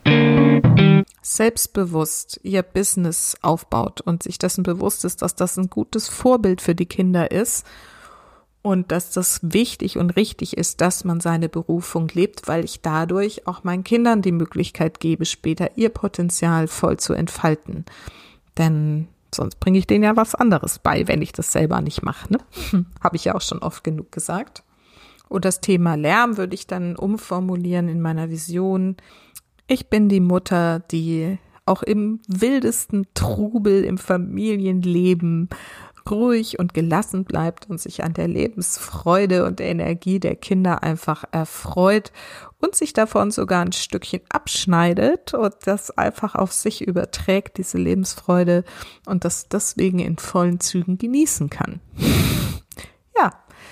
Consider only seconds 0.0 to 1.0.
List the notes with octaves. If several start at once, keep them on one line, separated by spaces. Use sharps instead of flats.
D3 A#3
C#4
A#2 D#3 F#3
D#3 G3